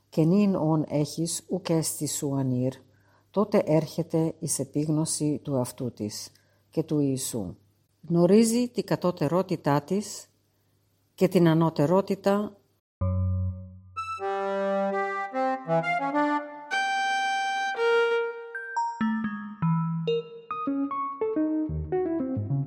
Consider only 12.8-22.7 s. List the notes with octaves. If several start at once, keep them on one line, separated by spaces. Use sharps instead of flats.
F#2
E6
G3
G4
C4
E3
F5
C#4
D4
G5
A#4
G6
A#5
A3
G#3
E3
A#4
D#6
C#4
C#6
A4
D#4
D#2
F#4
E4
C4
G#2
C#3